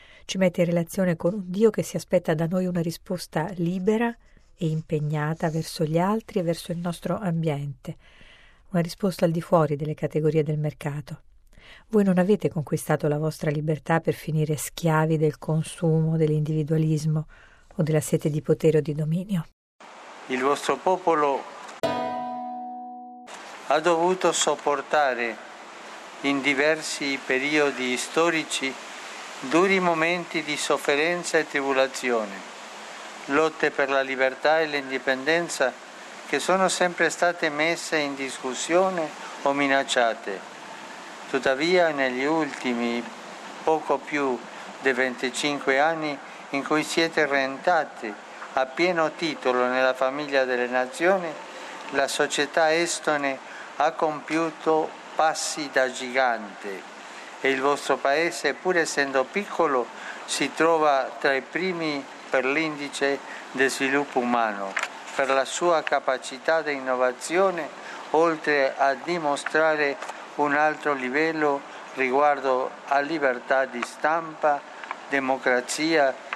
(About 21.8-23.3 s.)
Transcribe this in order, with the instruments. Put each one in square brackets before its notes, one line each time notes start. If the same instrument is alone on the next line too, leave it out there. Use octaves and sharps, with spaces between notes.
[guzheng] B3 D#4 [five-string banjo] E5